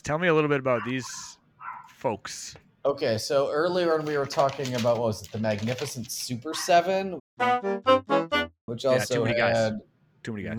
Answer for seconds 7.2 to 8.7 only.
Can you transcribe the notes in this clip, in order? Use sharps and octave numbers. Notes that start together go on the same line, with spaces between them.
A#2 B3
G3 A#3
G2 C4
E3 G#3 C#4
E2 D4